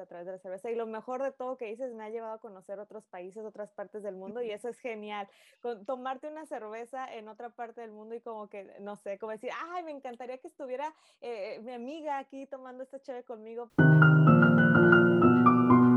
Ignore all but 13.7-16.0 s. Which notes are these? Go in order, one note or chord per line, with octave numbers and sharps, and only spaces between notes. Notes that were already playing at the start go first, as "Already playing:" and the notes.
C3 D#3 F#6
F6
A#2 F3 E6
F6
F#6
A#2 F3 F6
F#6
F6
B2 E6
D6
B2 C6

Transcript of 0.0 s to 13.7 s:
a través de la cerveza, y lo mejor de todo que dices, me ha llevado a conocer otros países, otras partes del mundo, y eso es genial, Con, tomarte una cerveza en otra parte del mundo y como que, no sé, como decir, ay, me encantaría que estuviera eh, mi amiga aquí tomando esta chévere conmigo